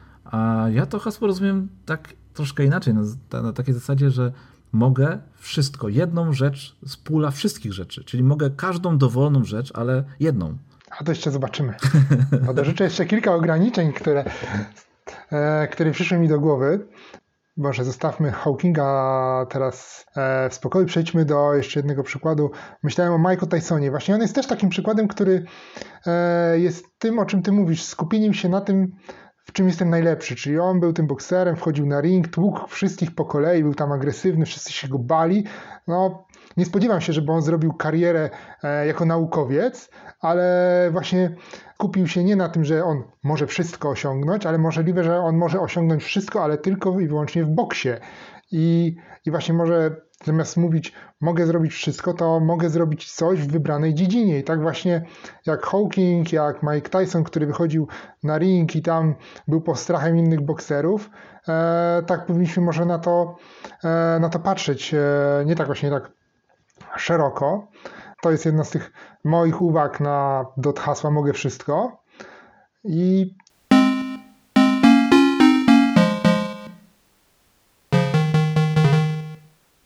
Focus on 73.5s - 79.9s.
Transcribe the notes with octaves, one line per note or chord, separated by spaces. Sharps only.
G#3 C4
G#3 C4
A#3 C#4
C#4 F4
C4 D#4
A#3 C#4
F3 G#3
F3 G#3
C#3 F3
D#3
D#3
D#3
D#3
C#3
D#3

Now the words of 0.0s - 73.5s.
a ja to hasło rozumiem tak troszkę inaczej, na, na takiej zasadzie, że mogę wszystko, jedną rzecz z pula wszystkich rzeczy, czyli mogę każdą dowolną rzecz, ale jedną. A to jeszcze zobaczymy. Bo do rzeczy jeszcze kilka ograniczeń, które E, które przyszły mi do głowy. Może zostawmy Hawkinga teraz e, w spokoju. Przejdźmy do jeszcze jednego przykładu. Myślałem o Michael Tysonie. Właśnie on jest też takim przykładem, który e, jest tym, o czym ty mówisz, skupieniem się na tym, w czym jestem najlepszy. Czyli on był tym bokserem, wchodził na ring, tłukł wszystkich po kolei, był tam agresywny, wszyscy się go bali. No, nie spodziewam się, żeby on zrobił karierę e, jako naukowiec, ale właśnie kupił się nie na tym, że on może wszystko osiągnąć, ale możliwe, że on może osiągnąć wszystko, ale tylko i wyłącznie w boksie. I, i właśnie może zamiast mówić, mogę zrobić wszystko, to mogę zrobić coś w wybranej dziedzinie. I tak właśnie jak Hawking, jak Mike Tyson, który wychodził na ring i tam był postrachem innych bokserów, e, tak powinniśmy może na to, e, na to patrzeć. E, nie tak właśnie tak szeroko. To jest jedna z tych moich uwag na dot hasła mogę wszystko. I